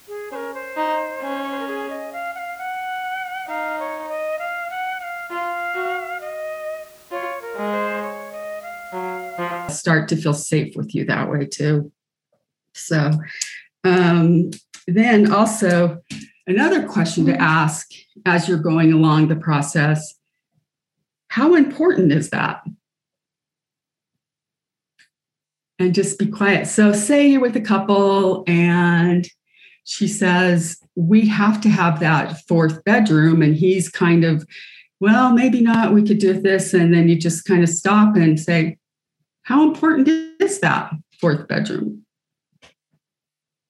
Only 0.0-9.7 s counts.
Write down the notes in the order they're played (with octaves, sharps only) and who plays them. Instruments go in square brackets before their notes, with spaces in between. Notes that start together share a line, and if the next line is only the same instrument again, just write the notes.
[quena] G#4
[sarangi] C#4 [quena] C5
[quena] A#4
C5
[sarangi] D#4
C#4
[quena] C#5
C5
A#4
G#4
D#5
F5
F#5
F5
F#5
[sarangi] D#4 [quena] F5
[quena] C#5
D#5
F5
F#5
F#5
F5
[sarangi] F4 [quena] F5
[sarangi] F#4
[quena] D#5
[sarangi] F4 [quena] C#5
[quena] A#4
[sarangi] G#3
[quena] C5
C#5
D#5
F5
[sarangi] F#3
F3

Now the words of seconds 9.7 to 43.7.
start to feel safe with you that way too. So, um, then also another question to ask as you're going along the process how important is that? And just be quiet. So, say you're with a couple and she says, We have to have that fourth bedroom, and he's kind of well, maybe not. We could do this. And then you just kind of stop and say, how important is that fourth bedroom?